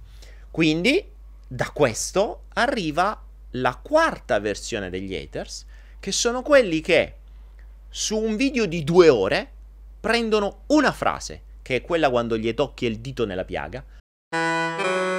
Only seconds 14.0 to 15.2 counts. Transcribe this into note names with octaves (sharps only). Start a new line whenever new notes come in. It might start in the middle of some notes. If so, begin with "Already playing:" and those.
E3
G3
F#3